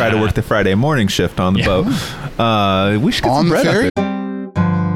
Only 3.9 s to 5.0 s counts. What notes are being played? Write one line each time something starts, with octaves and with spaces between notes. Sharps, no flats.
G3 C4 G4 D5
G2 D3 F3